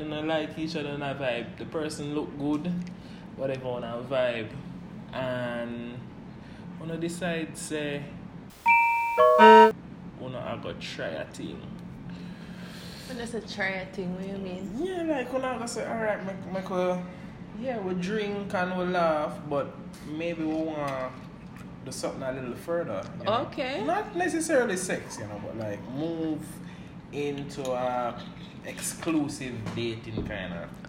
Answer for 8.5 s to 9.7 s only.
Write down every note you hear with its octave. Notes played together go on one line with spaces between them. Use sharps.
A#5 D7 E7
B4 D#5 C#6
A3 A4 A#5 F7